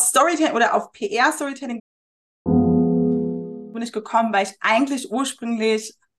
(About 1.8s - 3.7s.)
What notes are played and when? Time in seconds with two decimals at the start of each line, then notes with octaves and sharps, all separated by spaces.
2.46 F3 G#3 B3 F4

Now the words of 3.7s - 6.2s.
bin ich gekommen, weil ich eigentlich ursprünglich